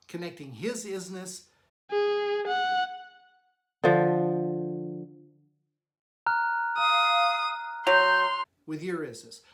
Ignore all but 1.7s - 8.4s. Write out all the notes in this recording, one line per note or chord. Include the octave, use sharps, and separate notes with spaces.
G#4
F#5
D3 F3
A#5 F6 F#6
F5 A#5 D#6
F#3 C6 G6 F7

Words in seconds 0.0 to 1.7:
Connecting His isness